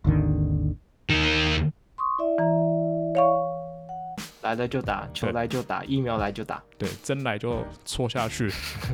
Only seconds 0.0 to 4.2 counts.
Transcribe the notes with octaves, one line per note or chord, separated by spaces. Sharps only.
G#1 D#2 D3 D#3
D#2 D#3
C6 C#6 D#6
E4 D5 E5
E3 A#5
C#5 F5 C#6
F#5